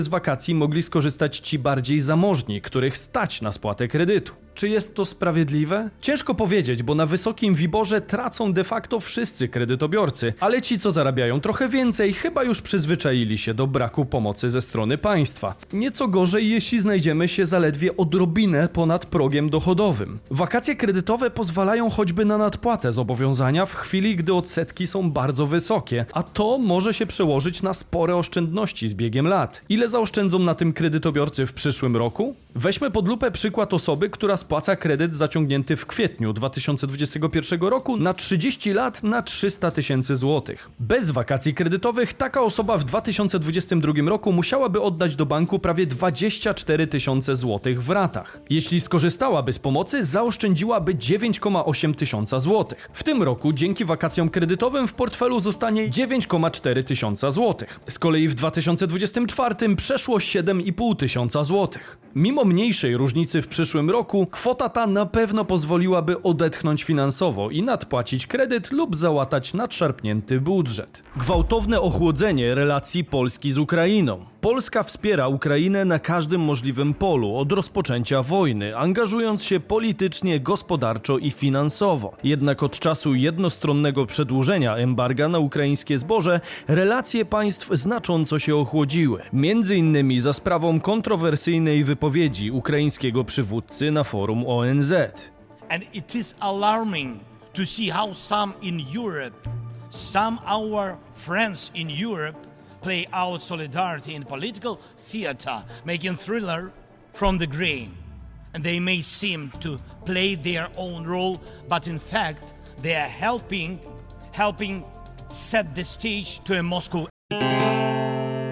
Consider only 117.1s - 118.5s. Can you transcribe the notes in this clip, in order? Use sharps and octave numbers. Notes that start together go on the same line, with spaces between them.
G#3
C3
G#3
A3